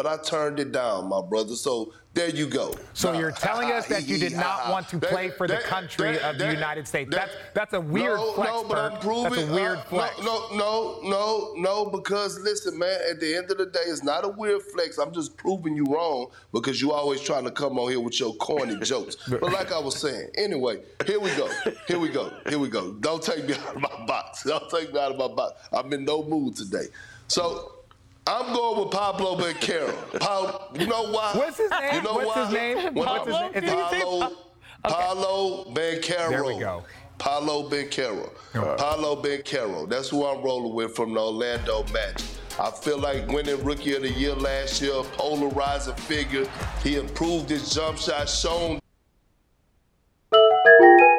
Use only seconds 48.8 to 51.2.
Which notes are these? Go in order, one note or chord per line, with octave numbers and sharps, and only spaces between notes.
A4 E5 E6 F#7
F#5
A#4 E5 G#6 A6
F4 G#4 G5 A#6
B4 G#5 D#7